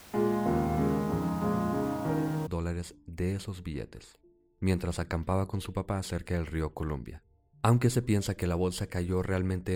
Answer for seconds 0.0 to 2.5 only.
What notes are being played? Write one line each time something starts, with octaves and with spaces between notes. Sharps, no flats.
A#2 G#3 F4 G#4
D#2 C#3 A#3 F4
C#3 G#3 C#4
F2 C#3 G#3 D#4 G#4
A#2 F3 G#3
C#3 G#3 D#4
D#3 C#4 A#4